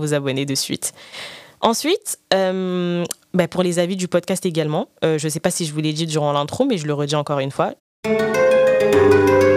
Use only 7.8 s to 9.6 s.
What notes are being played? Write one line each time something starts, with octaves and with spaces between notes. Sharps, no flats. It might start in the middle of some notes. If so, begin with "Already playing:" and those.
A3
F#4
C5
G#5
D#5
G#3
G2
B4
C5
C#5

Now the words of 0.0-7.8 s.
vous abonner de suite. Ensuite, bah, pour les avis du podcast également, euh, je ne sais pas si je vous l'ai dit durant l'intro, mais je le redis encore une fois.